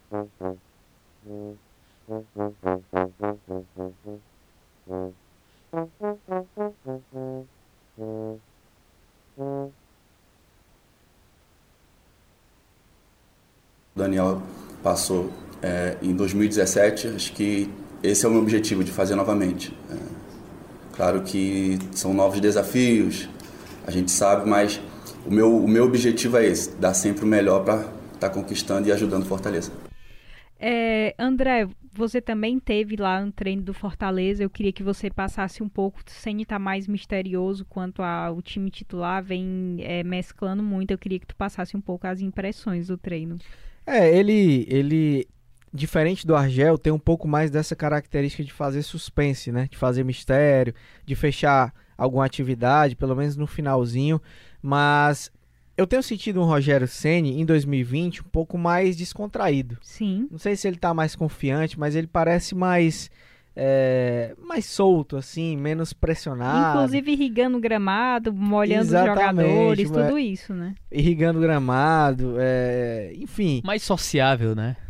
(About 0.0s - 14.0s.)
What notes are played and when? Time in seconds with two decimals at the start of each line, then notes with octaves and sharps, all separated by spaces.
0.12 G#2
0.41 F#2
1.25 G#2
2.09 A2
2.37 G#2
2.64 F#2
2.94 F#2
3.21 G#2
3.49 F#2
3.78 F#2
4.05 G#2
4.89 F#2
5.73 E3
6.02 G#3
6.30 F#3
6.57 G#3
6.86 C3
7.14 C3
7.98 A2
9.38 C#3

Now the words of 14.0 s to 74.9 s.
Daniel passou é, em 2017, acho que esse é o meu objetivo, de fazer novamente. É, claro que são novos desafios, a gente sabe, mas o meu, o meu objetivo é esse, dar sempre o melhor para estar tá conquistando e ajudando Fortaleza. É, André, você também teve lá no treino do Fortaleza. Eu queria que você passasse um pouco, sem estar mais misterioso quanto ao time titular, vem é, mesclando muito. Eu queria que tu passasse um pouco as impressões do treino. É, ele, ele, diferente do Argel, tem um pouco mais dessa característica de fazer suspense, né? De fazer mistério, de fechar alguma atividade, pelo menos no finalzinho. Mas eu tenho sentido um Rogério Ceni em 2020 um pouco mais descontraído. Sim. Não sei se ele tá mais confiante, mas ele parece mais é, mais solto, assim, menos pressionado. Inclusive irrigando o gramado, molhando Exatamente, os jogadores, tudo isso, né? Irrigando o gramado, é, enfim. Mais sociável, né?